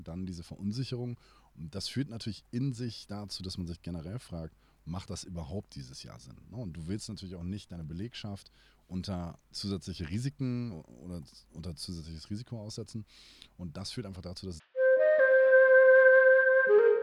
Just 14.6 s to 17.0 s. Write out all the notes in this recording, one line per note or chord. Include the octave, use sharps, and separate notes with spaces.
C5
D#5
C5
G#4
A#4